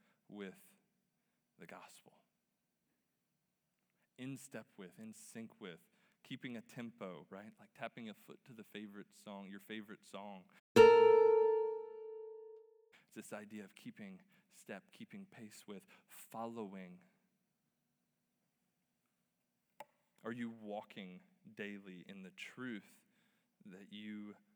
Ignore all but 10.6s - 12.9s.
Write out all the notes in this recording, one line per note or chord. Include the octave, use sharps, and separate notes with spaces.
A4 A#4